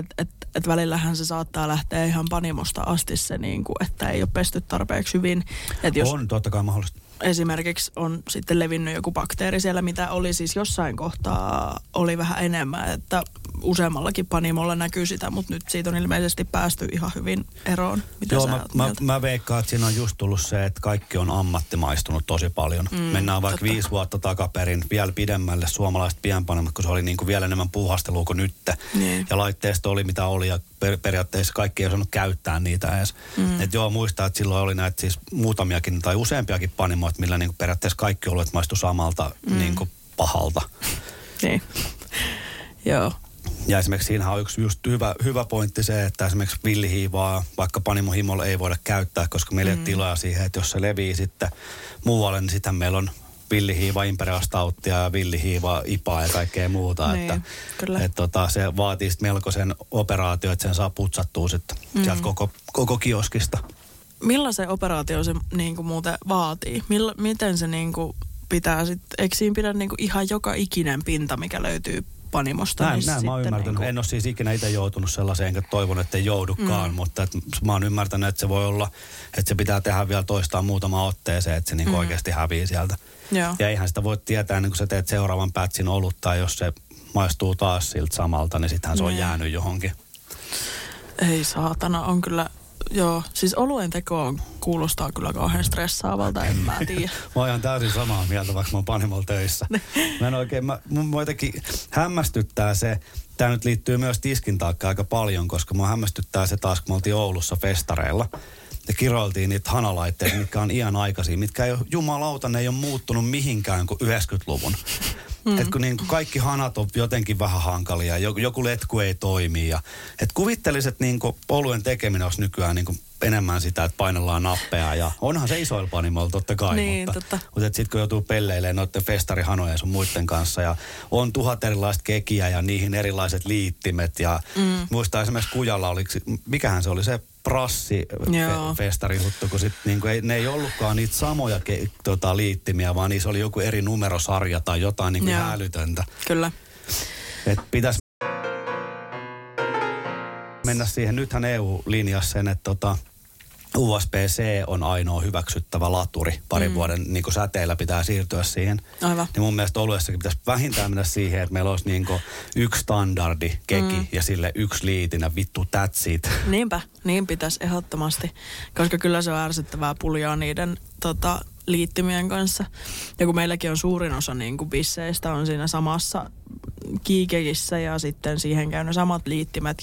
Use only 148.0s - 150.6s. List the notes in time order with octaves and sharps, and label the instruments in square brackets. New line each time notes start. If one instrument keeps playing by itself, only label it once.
[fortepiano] A#2 F3 B4 C#5
A#4 C5
A#2 F3 B4 C#5
B2
B2 A#4 C5
A4
G#4 A#4
A#2 F3